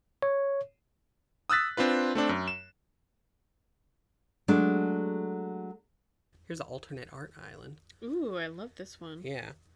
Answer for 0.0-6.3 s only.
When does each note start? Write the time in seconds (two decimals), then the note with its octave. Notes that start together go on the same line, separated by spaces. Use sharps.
0.22 C#5
1.50 D#6 E6 F#6 A6 B6
1.77 C4 D4 F4 B4
2.15 A3 C4 D4
2.29 F#2
2.48 E7
4.48 F#3 G#3 A3 D4